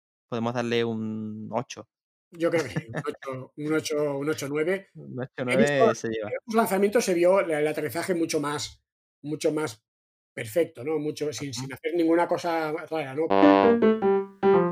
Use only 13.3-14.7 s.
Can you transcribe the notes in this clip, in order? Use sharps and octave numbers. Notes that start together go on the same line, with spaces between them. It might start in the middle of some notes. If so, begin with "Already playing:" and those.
Already playing: G2
D4
A#3
A3
G3
G3
F3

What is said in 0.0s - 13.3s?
podemos darle un 8. Yo creo que sí, un 8, un 8, un 8 9. Un 8 He 9 visto- se lleva. En los lanzamientos se vio el, aterrizaje mucho más, mucho más perfecto, ¿no? Mucho, sin, sin hacer ninguna cosa rara, ¿no?